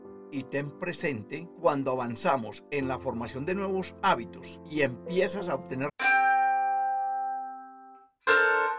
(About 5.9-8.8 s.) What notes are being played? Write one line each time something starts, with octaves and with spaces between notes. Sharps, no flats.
C4 F4 G4
D4 A4 A#4 C5